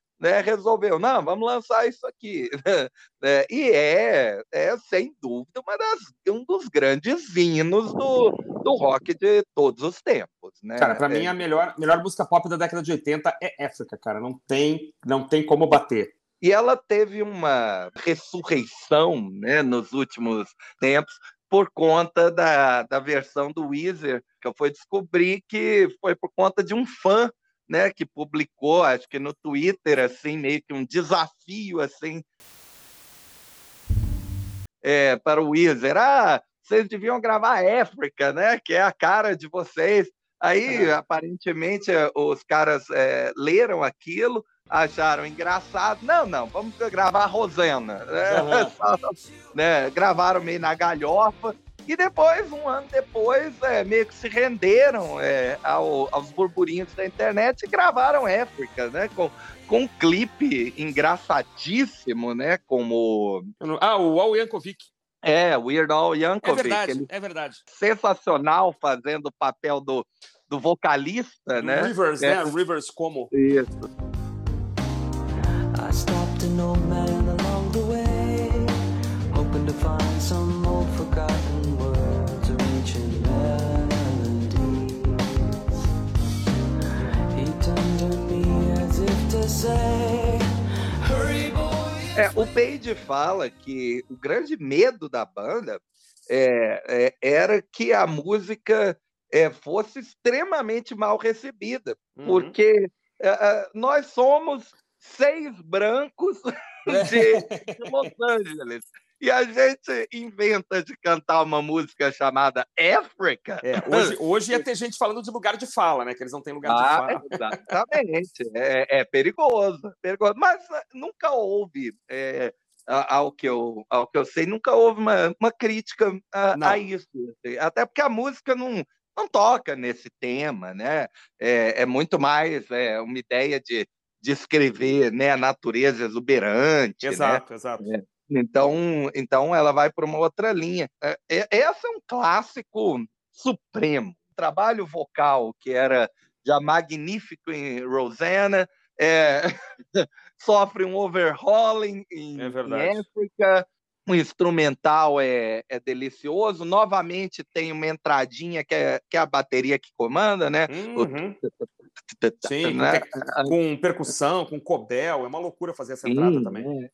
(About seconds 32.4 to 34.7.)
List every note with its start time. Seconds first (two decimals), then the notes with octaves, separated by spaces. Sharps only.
33.90 G2
33.96 A2
34.03 G2